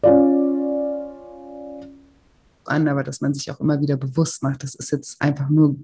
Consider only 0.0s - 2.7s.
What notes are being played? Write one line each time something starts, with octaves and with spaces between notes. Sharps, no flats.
C#4 F4 D5